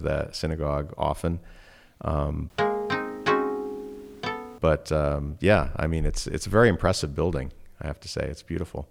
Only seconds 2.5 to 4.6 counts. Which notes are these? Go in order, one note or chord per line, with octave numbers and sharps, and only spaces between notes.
G#3 A#3
C4 D#4
G#3 C4 C#4 D#4 F#4
B3 A4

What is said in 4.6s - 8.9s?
but um, yeah, I mean, it's it's a very impressive building. I have to say, it's beautiful.